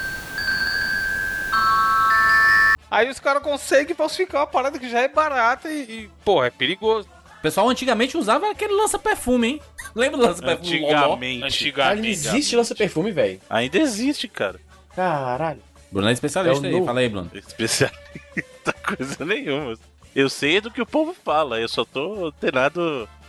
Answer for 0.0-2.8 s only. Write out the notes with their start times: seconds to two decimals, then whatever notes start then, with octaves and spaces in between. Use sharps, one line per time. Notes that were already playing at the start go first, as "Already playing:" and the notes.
Already playing: G6
0.38 G#6
0.47 G6
0.52 G#6
0.60 G6
0.67 G#6
0.81 G#6
1.53 C#6 E6 G6
2.10 A6
2.29 A6
2.49 A#6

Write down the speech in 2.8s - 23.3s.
Aí os caras conseguem falsificar uma parada que já é barata e, e pô, é perigoso. O pessoal antigamente usava aquele lança-perfume, hein? Lembra do lança-perfume? Antigamente. Ainda Antigamente. existe lança-perfume, velho. Ainda existe, cara. Caralho. Bruno é especialista É aí, fala aí, Bruno. Especialista coisa nenhuma. Eu sei do que o povo fala, eu só tô antenado.